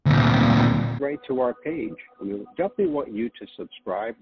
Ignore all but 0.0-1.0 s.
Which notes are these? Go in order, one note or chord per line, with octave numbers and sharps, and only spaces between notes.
D2 A#2